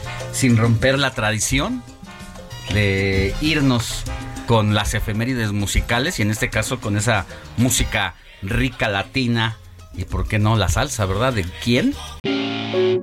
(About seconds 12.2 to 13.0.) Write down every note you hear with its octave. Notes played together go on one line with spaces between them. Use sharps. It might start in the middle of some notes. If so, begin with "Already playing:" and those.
A2 C#4 G4 F5
F#4 C#5